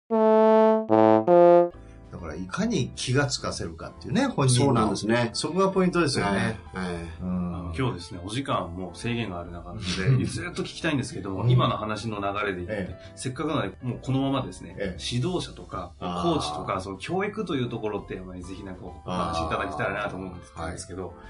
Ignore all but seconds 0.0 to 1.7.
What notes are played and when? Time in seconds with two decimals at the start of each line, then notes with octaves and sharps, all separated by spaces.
0.12 A3
0.90 A2
1.28 F3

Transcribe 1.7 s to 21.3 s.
だから、いかに気がつかせるかっていうね、本人の。そうなんですね。そこがポイントですよね。はいはい今日ですね、お時間も制限がある中で、ずっと聞きたいんですけども、今の話の流れで言って、えせっかくなので、もうこのままですね、え指導者とか、コあー。ーチとか、その教育というところって、まあぜひなんかお話しいただけたらなと思うんですけど、